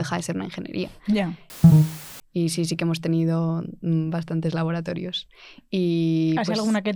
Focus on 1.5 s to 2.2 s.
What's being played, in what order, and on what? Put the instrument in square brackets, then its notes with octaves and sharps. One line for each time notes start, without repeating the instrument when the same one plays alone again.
[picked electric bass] E3
D#3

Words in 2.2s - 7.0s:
Y sí, sí que hemos tenido mm, bastantes laboratorios. Y, ¿Has alguna que